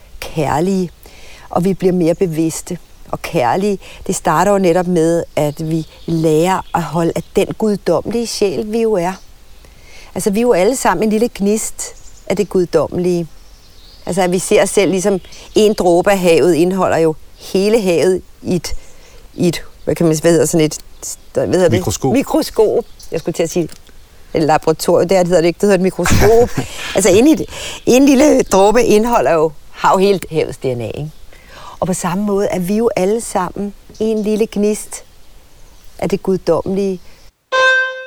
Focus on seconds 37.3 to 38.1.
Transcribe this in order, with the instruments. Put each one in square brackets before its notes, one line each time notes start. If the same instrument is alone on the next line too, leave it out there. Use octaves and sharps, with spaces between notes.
[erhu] C5